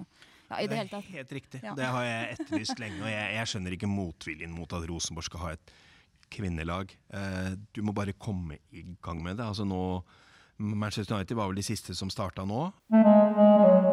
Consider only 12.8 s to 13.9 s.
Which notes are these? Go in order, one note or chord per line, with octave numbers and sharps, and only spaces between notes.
A3
G#3
G#3
G#3
F#3